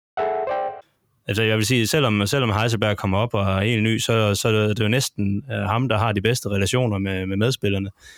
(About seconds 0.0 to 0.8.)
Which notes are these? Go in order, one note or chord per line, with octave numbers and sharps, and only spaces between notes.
G#4 A4 E5 F#5
C5 D5 G5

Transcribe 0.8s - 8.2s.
Altså jeg vil sige, selvom, selvom Heiselberg kommer op og er helt ny, så, så det er det jo næsten øh, ham, der har de bedste relationer med, med medspillerne.